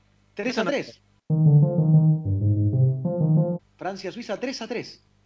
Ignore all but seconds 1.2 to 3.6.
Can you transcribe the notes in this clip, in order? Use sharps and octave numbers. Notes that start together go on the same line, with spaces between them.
D#3
D3
F3
D#3
D#3
G2
G#2
G#2
C3
F3
D#3
F3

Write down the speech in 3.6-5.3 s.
Francia-Suiza 3 a 3.